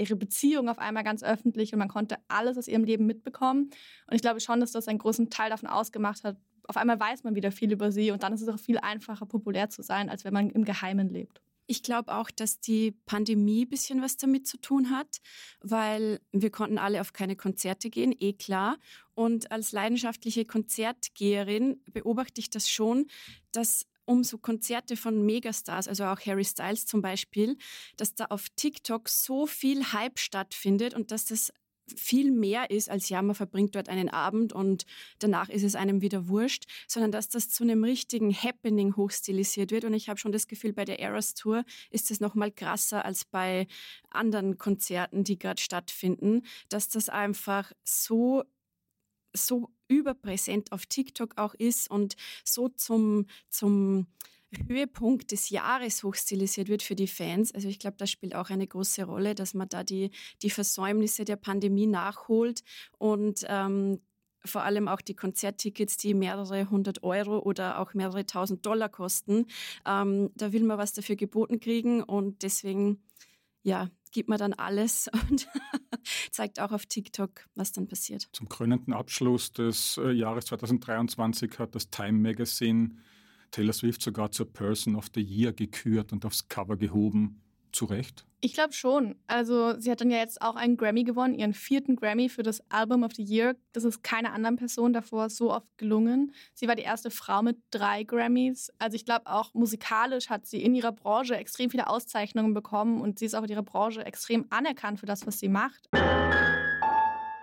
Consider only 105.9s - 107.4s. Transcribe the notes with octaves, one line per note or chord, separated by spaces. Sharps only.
E2 C4 C5 A6 F#7 G7
G#6
A5